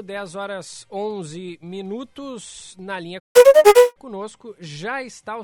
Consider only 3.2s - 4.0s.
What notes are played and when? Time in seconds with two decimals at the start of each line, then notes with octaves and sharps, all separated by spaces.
3.36 B4
3.45 C#5
3.55 D#5
3.65 G#4
3.76 B4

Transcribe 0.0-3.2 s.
10 horas 11 minutos. Na linha